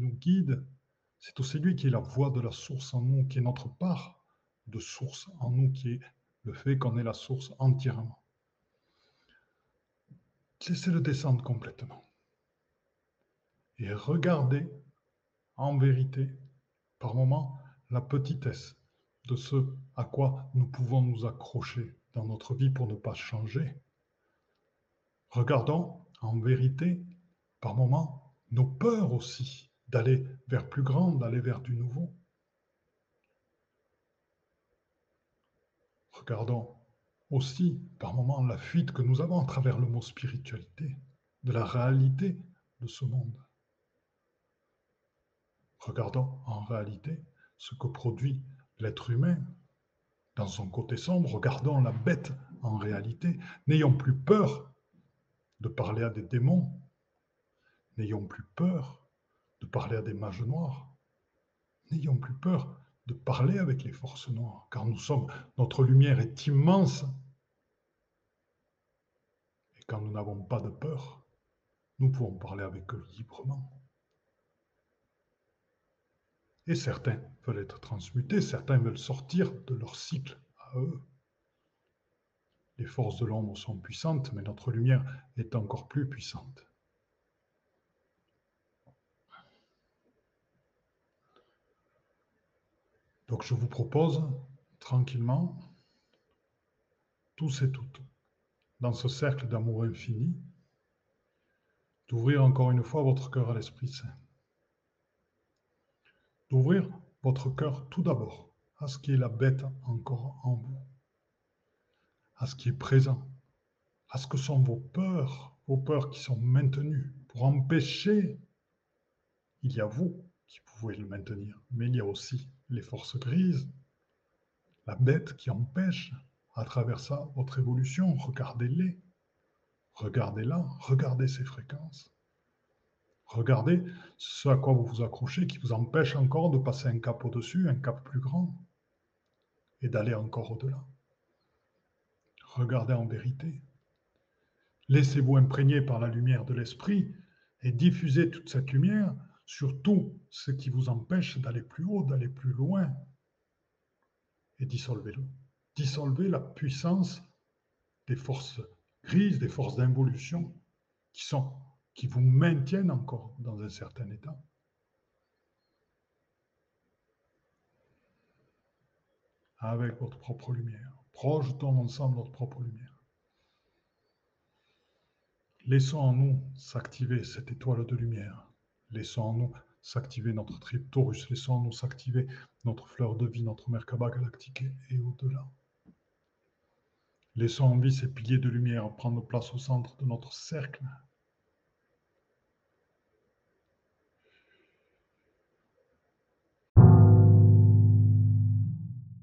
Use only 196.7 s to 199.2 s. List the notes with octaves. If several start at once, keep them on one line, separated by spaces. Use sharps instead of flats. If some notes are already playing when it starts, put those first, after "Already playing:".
G#2 B2 D#3 F3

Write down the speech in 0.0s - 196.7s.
nous guide, c'est aussi lui qui est la voix de la source en nous, qui est notre part de source en nous, qui est le fait qu'on est la source entièrement. Laissez-le descendre complètement. Et regardez en vérité, par moments, la petitesse de ce à quoi nous pouvons nous accrocher dans notre vie pour ne pas changer. Regardons en vérité, par moments, nos peurs aussi d'aller vers plus grand, d'aller vers du nouveau. Regardons aussi par moments la fuite que nous avons à travers le mot spiritualité, de la réalité de ce monde. Regardons en réalité ce que produit l'être humain dans son côté sombre. Regardons la bête en réalité. N'ayons plus peur de parler à des démons. N'ayons plus peur de parler à des mages noirs. N'ayons plus peur de parler avec les forces noires, car nous sommes, notre lumière est immense. Et quand nous n'avons pas de peur, nous pouvons parler avec eux librement. Et certains veulent être transmutés, certains veulent sortir de leur cycle à eux. Les forces de l'ombre sont puissantes, mais notre lumière est encore plus puissante. Donc je vous propose tranquillement, tous et toutes, dans ce cercle d'amour infini, d'ouvrir encore une fois votre cœur à l'Esprit Saint d'ouvrir votre cœur tout d'abord à ce qui est la bête encore en vous, à ce qui est présent, à ce que sont vos peurs, vos peurs qui sont maintenues pour empêcher. Il y a vous qui pouvez le maintenir, mais il y a aussi les forces grises, la bête qui empêche à travers ça votre évolution. Regardez-les, regardez-la, regardez ces fréquences. Regardez ce à quoi vous vous accrochez qui vous empêche encore de passer un cap au-dessus, un cap plus grand, et d'aller encore au-delà. Regardez en vérité. Laissez-vous imprégner par la lumière de l'esprit et diffusez toute cette lumière sur tout ce qui vous empêche d'aller plus haut, d'aller plus loin. Et dissolvez-le. Dissolvez la puissance des forces grises, des forces d'involution qui vous maintiennent encore dans un certain état. Avec votre propre lumière. Projetons ensemble notre propre lumière. Laissons en nous s'activer cette étoile de lumière. Laissons en nous s'activer notre triptorus. Laissons en nous s'activer notre fleur de vie, notre Merkaba galactique et au-delà. Laissons en vie ces piliers de lumière prendre place au centre de notre cercle